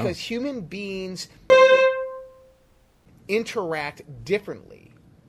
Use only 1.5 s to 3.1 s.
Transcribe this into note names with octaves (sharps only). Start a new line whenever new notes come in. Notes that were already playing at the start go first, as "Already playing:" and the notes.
Already playing: C5